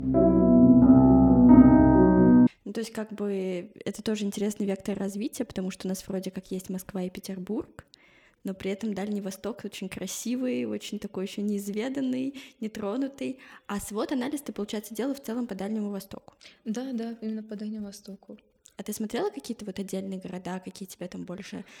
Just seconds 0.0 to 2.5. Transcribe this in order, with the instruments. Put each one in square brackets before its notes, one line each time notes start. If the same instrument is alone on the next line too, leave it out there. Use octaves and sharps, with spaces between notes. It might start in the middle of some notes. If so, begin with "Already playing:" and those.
Already playing: [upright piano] C2
F#3 E4
B2
C2
C2
F#3
B2
C2 D#4
C2
F#3
B2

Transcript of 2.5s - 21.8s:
Ну, то есть, как бы это тоже интересный вектор развития, потому что у нас вроде как есть Москва и Петербург, но при этом Дальний Восток очень красивый, очень такой еще неизведанный, нетронутый. А свод анализ ты, получается, делал в целом по Дальнему Востоку. Да, да, именно по Дальнему Востоку. А ты смотрела какие-то вот отдельные города, какие тебе там больше